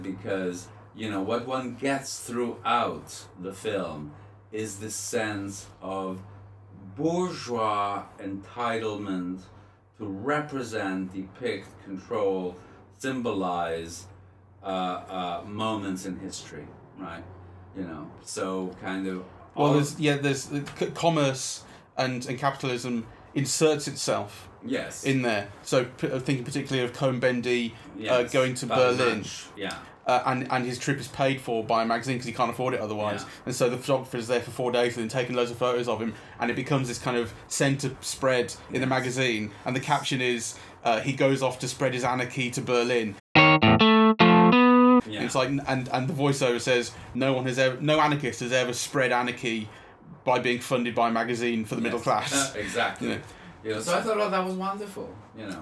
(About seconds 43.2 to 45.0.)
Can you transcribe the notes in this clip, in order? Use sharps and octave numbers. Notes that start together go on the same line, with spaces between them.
D#3 C#5
E2 A2
A3
F3 A3
B3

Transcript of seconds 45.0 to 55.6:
Yeah. And it's like, and and the voiceover says, no one has ever, no anarchist has ever spread anarchy by being funded by a magazine for the middle class. Uh, exactly. Yeah. You know, so I thought, oh, that was wonderful. You know.